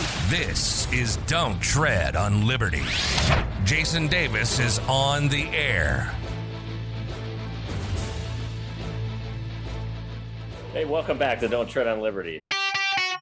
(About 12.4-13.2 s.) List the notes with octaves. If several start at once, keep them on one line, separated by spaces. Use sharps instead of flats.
G4
G4
F#4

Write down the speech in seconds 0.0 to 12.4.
This is Don't Tread on Liberty. Jason Davis is on the air. Hey, welcome back to Don't Tread on Liberty.